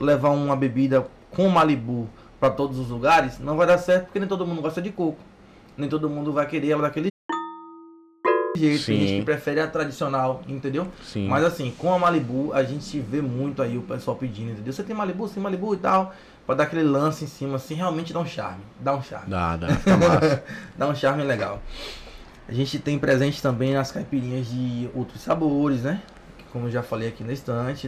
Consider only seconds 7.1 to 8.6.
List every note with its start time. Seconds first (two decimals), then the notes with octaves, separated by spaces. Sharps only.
7.29 E4 D#6
8.25 F4 F#4 A4 B4 D5